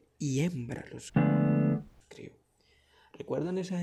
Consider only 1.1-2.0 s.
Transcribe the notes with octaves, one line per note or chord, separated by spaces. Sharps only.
D3 F3 G#3 A3 B3 D4